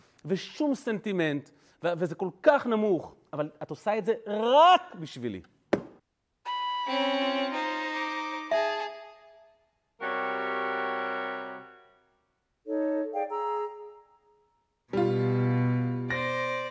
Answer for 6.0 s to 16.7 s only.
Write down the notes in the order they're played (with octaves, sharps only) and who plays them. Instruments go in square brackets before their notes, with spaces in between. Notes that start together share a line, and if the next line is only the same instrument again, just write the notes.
[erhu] B5
[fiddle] C4 C#4
[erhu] F4
[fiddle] D#4 C5
[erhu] D6
[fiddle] G#4 [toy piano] E5 [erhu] A5
[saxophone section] C3 G3 F#4 A#4 C#5
[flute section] D#4 A4 C#5
G#4 D5 F5 G5
G#4 A#5 E6
[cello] B2 [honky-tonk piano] G3 F4
[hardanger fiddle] C5 D5 [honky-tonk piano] A#6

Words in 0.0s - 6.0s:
ושום סנטימנט, וזה כל כך נמוך, אבל את עושה את זה רק בשבילי.